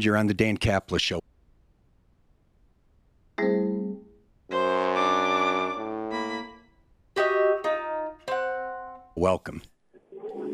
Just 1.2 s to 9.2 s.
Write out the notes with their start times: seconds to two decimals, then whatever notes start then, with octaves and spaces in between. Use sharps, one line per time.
3.38 G3 A3 C4 E4 G#4
4.51 F#2 C5
4.95 D4 D6
5.77 A2
6.11 A#3 B5
7.16 F#4 G4 D#5 E5
7.64 D#4 F4
8.28 C4 F#5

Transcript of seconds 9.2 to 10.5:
Welcome.